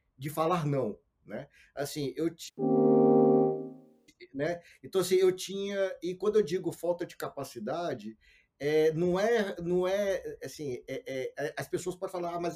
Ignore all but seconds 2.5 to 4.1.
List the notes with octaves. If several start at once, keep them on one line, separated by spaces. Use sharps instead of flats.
D#3 A#3 C4 C#4 G4